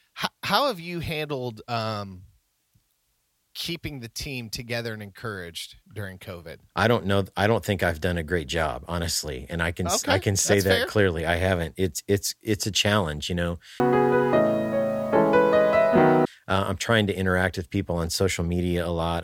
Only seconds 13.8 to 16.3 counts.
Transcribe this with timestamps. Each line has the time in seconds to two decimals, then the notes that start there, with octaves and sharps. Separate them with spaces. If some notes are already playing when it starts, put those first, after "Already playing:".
Already playing: C#3 F#3 B3 F#4
13.93 G#4
14.12 B4
14.33 A2 E3 A3 C#4 D#5
14.73 C#5
15.13 E3 G#3 C#4 A4
15.33 B4
15.53 D#5
15.73 E5
15.93 D#3 F#3 B3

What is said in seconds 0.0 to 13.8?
How, how have you handled um, keeping the team together and encouraged during COVID? I don't know. I don't think I've done a great job, honestly, and I can okay. I can say that fair. clearly. I haven't. It's it's it's a challenge, you know.